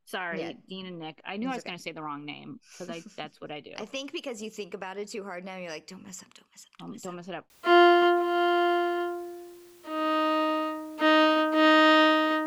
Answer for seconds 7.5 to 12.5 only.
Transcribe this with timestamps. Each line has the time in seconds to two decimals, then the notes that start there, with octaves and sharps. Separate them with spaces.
7.65 F4
8.22 F4
9.88 D#4
11.00 D#4
11.54 D#4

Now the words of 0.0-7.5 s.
Sorry, Yeah. Dean and Nick. I knew I was okay. going to say the wrong name because I that's what I do. I think because you think about it too hard now, you're like, don't mess up, don't mess up, don't Um, mess don't up. mess it up.